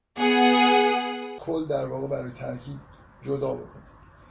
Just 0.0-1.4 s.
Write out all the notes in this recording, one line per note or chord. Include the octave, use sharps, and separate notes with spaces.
B3 G#4 F#5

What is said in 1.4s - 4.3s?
کل در واقع برای تاکید جدا بکنید.